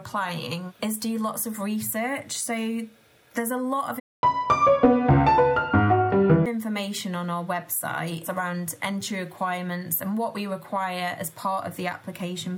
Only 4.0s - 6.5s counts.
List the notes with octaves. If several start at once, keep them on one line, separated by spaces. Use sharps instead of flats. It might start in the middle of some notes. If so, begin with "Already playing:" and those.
B5
D6
C#5
B3
C#2
A5
B4
F6
G#2
F#4
G3
E3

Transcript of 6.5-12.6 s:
information on our website around entry requirements and what we require as part of the application